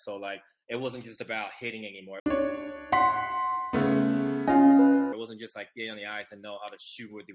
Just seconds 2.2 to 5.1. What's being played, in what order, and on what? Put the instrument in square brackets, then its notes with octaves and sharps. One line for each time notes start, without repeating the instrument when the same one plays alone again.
[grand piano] D4 C#5
F#5 C6 B6
C#3 A3 B3
[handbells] C#4 [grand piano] F4 D#5
[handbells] B4